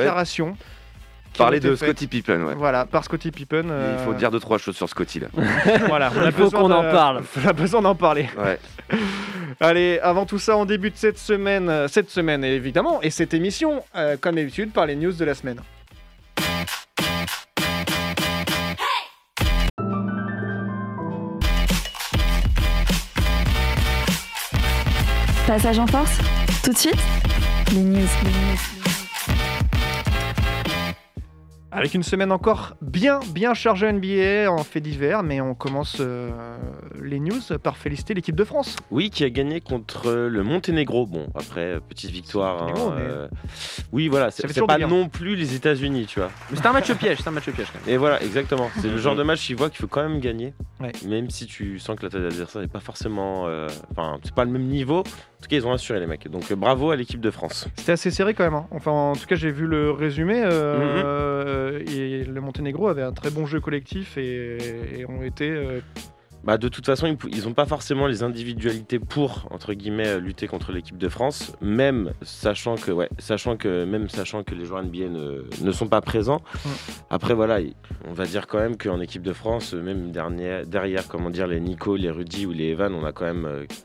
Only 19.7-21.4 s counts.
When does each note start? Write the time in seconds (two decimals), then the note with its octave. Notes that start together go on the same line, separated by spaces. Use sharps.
19.78 A2 G3 E6
19.93 D6
20.08 F#6
20.17 G6
20.28 A6
20.37 A2 G3 G6
20.48 G6
20.59 D6
20.68 C6
20.98 A2 E3 G3 B5
21.08 A5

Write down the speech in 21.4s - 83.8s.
Passage en Force, tout de suite. Avec une semaine encore bien, bien chargée NBA en fait divers, mais on commence euh, les news par féliciter l'équipe de France. Oui, qui a gagné contre le Monténégro. Bon, après, petite victoire. hein, mais- euh, Oui, voilà, c'est pas bien. non plus les États-Unis, tu vois. Mais c'est un match piège, c'est un match piège quand même. Et voilà, exactement. C'est le genre de match qui voit qu'il faut quand même gagner. Ouais. Même si tu sens que la tête d'adversaire n'est pas forcément. euh, Enfin, c'est pas le même niveau. En tout cas, ils ont assuré les mecs. Donc euh, bravo à l'équipe de France. C'était assez serré quand même. hein. Enfin, en tout cas, j'ai vu le résumé. euh, Mhm. Euh, et le Monténégro avait un très bon jeu collectif et, et ont été. euh, Bah, de toute façon, ils n'ont pas forcément les individualités pour, entre guillemets, euh, lutter contre l'équipe de France, même sachant que, ouais, sachant que, même sachant que les joueurs NBA ne, ne sont pas présents. Après, voilà, il- on va dire quand même qu'en équipe de France, même dernière, derrière, comment dire, les Nico, les Rudy ou les Evan, on a quand même